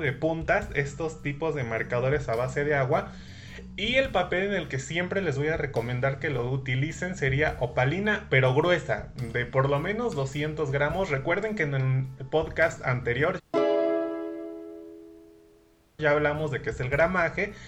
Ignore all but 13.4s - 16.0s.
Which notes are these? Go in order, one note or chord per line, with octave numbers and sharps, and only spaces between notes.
E4 G#4 D5